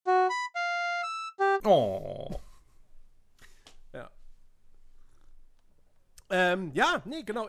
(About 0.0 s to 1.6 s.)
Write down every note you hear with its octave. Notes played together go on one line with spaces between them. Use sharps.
F#4
B5
F5
E6
G4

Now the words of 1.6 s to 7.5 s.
Oh. Ja. Ähm, ja, nee, genau.